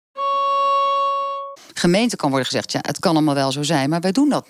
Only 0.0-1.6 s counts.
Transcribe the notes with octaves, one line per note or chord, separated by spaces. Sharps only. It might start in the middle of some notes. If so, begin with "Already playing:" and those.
C#5 C#6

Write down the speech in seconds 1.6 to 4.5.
gemeente kan worden gezegd: ja, het kan allemaal wel zo zijn, maar wij doen dat